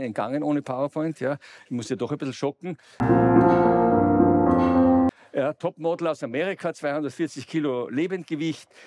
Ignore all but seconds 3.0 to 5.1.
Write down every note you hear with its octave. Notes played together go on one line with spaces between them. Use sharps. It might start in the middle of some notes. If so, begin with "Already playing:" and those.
Already playing: C2 A#2
F3
F3
A#3
G2
F3
F2
C4